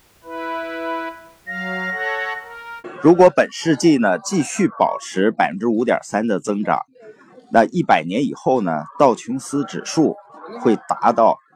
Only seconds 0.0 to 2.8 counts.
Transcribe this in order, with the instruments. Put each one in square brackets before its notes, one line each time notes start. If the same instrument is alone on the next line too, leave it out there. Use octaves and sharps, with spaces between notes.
[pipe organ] E4 B4
[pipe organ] F#3 F5 [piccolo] A#6
[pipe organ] A4 C#5 F#5
A#4